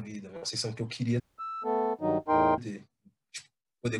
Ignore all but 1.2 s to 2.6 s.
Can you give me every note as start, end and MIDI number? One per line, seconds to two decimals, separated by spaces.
1.39 1.63 88
1.64 1.93 57
1.64 1.93 59
1.64 1.93 69
2.01 2.18 43
2.01 2.18 51
2.01 2.18 54
2.01 2.18 63
2.28 2.54 40
2.28 2.54 45
2.28 2.54 63
2.28 2.54 70
2.28 2.54 79
2.28 2.54 84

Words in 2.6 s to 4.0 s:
ter. Tipo, poder